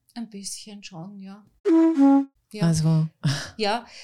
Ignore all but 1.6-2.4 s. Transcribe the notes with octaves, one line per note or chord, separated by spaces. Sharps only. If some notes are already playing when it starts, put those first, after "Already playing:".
G#4
E4
C#4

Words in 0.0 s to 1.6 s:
Ein bisschen schon, ja.